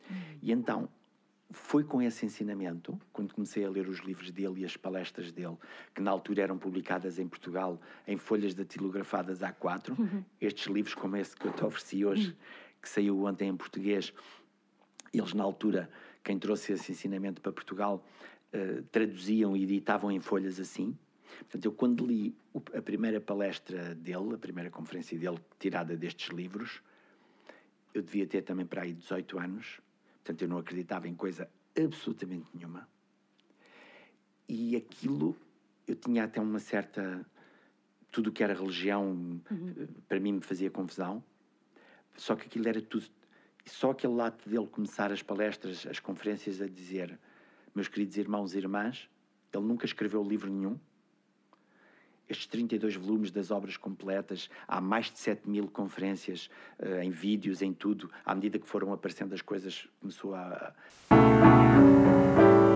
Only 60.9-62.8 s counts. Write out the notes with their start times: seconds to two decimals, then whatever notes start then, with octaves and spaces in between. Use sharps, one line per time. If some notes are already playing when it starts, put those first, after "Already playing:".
61.11 C#2 B2 A3 E4
61.42 C#2 B2 A3 E4
61.74 F#2 C#3 G3 C#4
62.05 F#2 C#3 G3 C#4
62.36 A2 G3 C#4 E4 G4